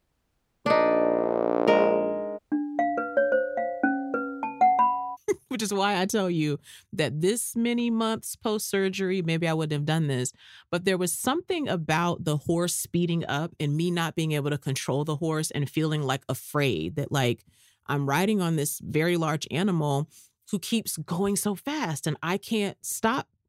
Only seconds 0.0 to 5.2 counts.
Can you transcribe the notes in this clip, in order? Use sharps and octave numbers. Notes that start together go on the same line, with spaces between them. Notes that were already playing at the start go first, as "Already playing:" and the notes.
A#1 D4 D#4
G#3 A#4
D4
F5
B4
C#5
C5
F5
C#4
B4
A5
F#5
B5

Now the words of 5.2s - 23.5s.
which is why I tell you that this many months post surgery, maybe I wouldn't have done this. But there was something about the horse speeding up and me not being able to control the horse and feeling like afraid that, like, I'm riding on this very large animal who keeps going so fast and I can't stop